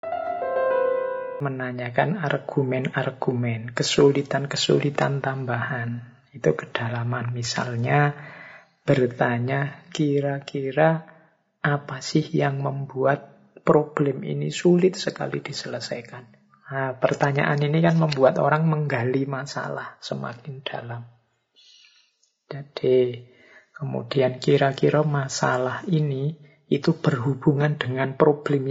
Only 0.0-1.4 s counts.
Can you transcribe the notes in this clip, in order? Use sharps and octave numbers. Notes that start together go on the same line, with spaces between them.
E5
F5
E5
C5
C5
B4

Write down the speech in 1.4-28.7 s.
menanyakan argumen-argumen, kesulitan-kesulitan tambahan. Itu kedalaman. Misalnya bertanya kira-kira apa sih yang membuat problem ini sulit sekali diselesaikan. Nah, pertanyaan ini kan membuat orang menggali masalah semakin dalam. Jadi, kemudian kira-kira masalah ini itu berhubungan dengan problem